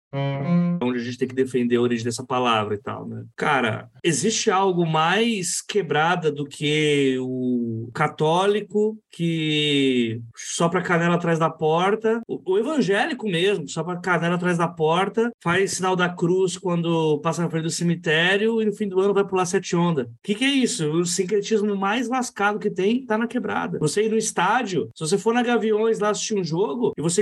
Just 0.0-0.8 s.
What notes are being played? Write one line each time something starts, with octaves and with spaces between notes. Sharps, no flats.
C#3
F3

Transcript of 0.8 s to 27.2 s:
onde a gente tem que defender a origem dessa palavra e tal, né? Cara, existe algo mais quebrada do que o católico que só para canela atrás da porta, o, evangélico mesmo, só para canela atrás da porta faz sinal da cruz quando passa na frente do cemitério e no fim do ano vai pular sete ondas. O que, que é isso? O sincretismo mais lascado que tem tá na quebrada. Você ir no estádio, se você for na Gaviões lá assistir um jogo e você